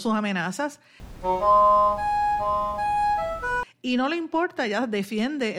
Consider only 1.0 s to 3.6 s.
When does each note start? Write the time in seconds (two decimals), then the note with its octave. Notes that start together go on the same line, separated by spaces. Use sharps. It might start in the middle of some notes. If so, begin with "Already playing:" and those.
1.23 F#3
1.40 G#3
1.97 G#5
2.39 G#3
2.78 G#5
3.18 E5
3.42 B4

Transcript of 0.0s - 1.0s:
sus amenazas,